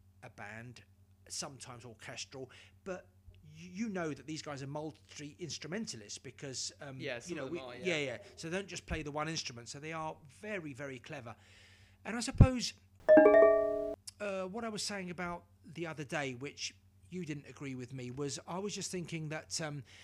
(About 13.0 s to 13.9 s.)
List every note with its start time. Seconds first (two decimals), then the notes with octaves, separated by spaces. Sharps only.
13.09 D#5
13.17 D4
13.25 G#4
13.34 E5
13.42 G#4